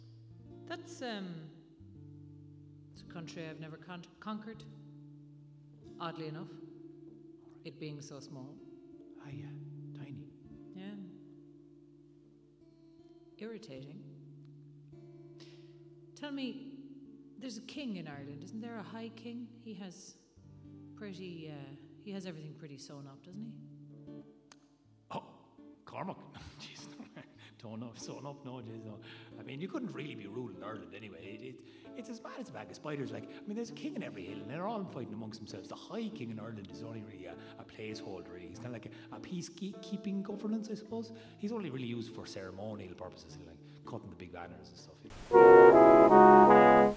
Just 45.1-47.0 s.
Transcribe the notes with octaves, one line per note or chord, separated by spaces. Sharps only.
C#2 B2 G#3 F#4 A#4
E4 G#4
C#2 C#3 G#3 D#4 F#4
G#3 B3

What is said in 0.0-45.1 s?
That's um, it's a country I've never con- conquered. Oddly enough, it being so small. Ah, yeah, tiny. Yeah. Irritating. Tell me, there's a king in Ireland, isn't there? A high king. He has pretty. Uh, he has everything pretty sewn up, doesn't he? Oh, Cormac. Torn up, sewn up, no, jeez, no. I mean, you couldn't really be ruling Ireland anyway. It, it, it's as bad as a bag of spiders. Like, I mean, there's a king in every hill, and they're all fighting amongst themselves. The High King in Ireland is only really a, a placeholder, really. He's kind of like a, a peacekeeping governance, I suppose. He's only really used for ceremonial purposes, like cutting the big banners and stuff, you